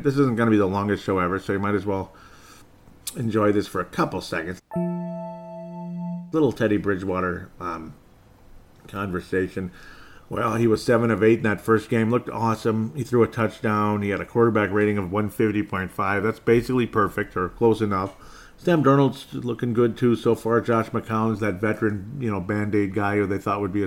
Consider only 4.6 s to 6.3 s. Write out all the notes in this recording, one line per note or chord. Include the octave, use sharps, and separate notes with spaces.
F3 E5 A5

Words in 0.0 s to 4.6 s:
This isn't going to be the longest show ever, so you might as well enjoy this for a couple seconds.